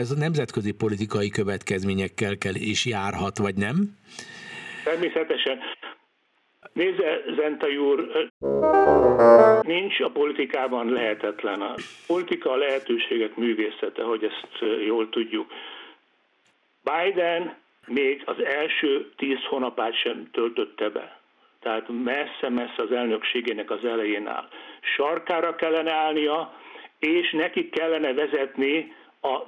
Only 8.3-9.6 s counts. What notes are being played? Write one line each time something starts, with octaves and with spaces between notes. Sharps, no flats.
C#2
D#4
G4
D2
B2
A#2
A3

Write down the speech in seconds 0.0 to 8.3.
ez nemzetközi politikai következményekkel kell is járhat, vagy nem? Természetesen. Nézze, Zentai úr,